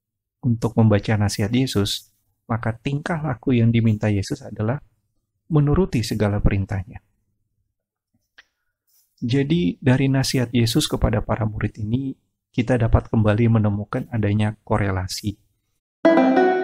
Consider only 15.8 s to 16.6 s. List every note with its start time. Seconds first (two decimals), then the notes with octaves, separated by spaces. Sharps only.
16.05 E4
16.17 C4
16.36 F#4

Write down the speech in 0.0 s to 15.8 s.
untuk membaca nasihat Yesus, maka tingkah laku yang diminta Yesus adalah menuruti segala perintahnya. Jadi dari nasihat Yesus kepada para murid ini kita dapat kembali menemukan adanya korelasi